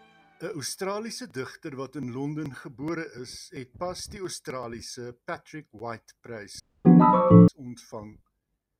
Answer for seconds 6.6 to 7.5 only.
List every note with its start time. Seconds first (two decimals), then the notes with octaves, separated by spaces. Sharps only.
6.85 D#3 F3 F#3 B3 D4 F#4
7.00 D#5 A5 B5 D#6 E6
7.13 C5 C#6 D6 E6
7.31 A2 F3 D4 A4